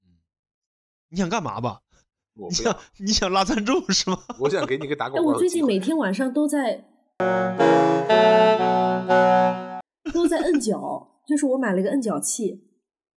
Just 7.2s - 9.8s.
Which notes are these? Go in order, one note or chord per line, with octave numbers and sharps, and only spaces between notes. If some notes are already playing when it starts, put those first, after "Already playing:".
Already playing: A#2 F#3
C#3 E3 A#3
B2 F#3 A3
B2 F#3
B2 F#3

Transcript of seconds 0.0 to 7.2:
你想干嘛吧？你想我不要，你想拉赞助是吗？我想给你个打哎，广告的机会。我最近每天晚上都在